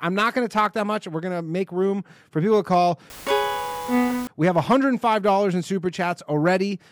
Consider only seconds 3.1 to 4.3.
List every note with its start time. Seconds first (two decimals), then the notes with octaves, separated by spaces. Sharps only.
3.27 G#4 B4 C#5
3.89 B3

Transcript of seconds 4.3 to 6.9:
We have 105 dollars in super chats already.